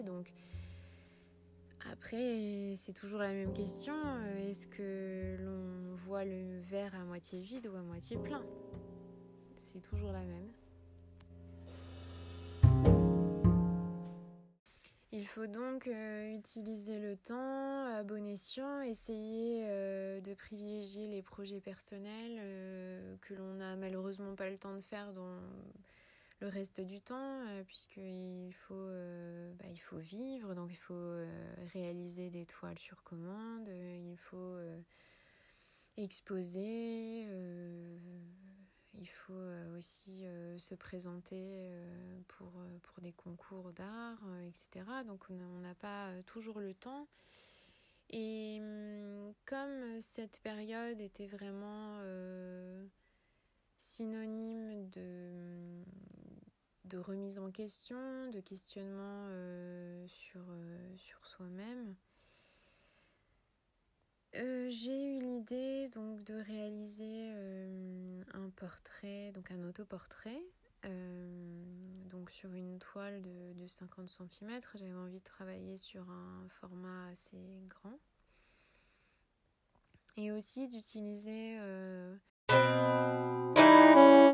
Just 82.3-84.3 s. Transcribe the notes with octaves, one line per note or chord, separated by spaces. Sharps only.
B2 C4
E3 G3 D#4 E4
C#4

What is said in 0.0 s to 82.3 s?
Donc, après, c'est toujours la même question. Est-ce que l'on voit le verre à moitié vide ou à moitié plein? C'est toujours la même. Il faut donc euh, utiliser le temps à bon escient, essayer euh, de privilégier les projets personnels euh, que l'on n'a malheureusement pas le temps de faire dans le reste du temps, puisqu'il bah, faut vivre, donc il faut réaliser des toiles sur commande, il faut exposer il faut aussi se présenter pour, pour des concours d'art, etc. Donc on n'a pas toujours le temps. Et hum, comme cette période était vraiment synonyme de, de remise en question, de questionnement sur, sur soi-même, euh, j'ai eu l'idée donc de réaliser euh, un portrait, donc un autoportrait, euh, donc sur une toile de, de 50 cm. J'avais envie de travailler sur un format assez grand. Et aussi d'utiliser